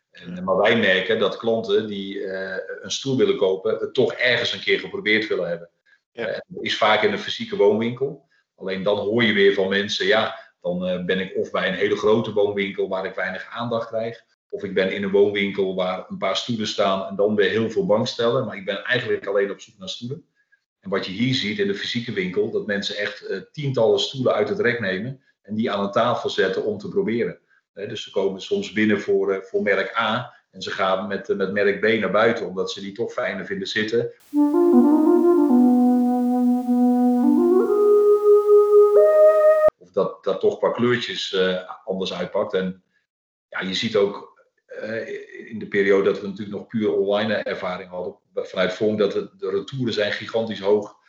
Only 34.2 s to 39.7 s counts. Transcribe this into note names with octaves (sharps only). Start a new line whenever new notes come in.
D4
F4
B3
D4
D#4
F4
F4
D4
B3
B3
D4
F4
F#4
A#4
G#4
D#5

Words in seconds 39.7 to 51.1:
Of dat, dat toch qua kleurtjes uh, anders uitpakt. En ja, je ziet ook in de periode dat we natuurlijk nog puur online ervaring hadden, vanuit Vonk, dat de, retouren zijn gigantisch hoog.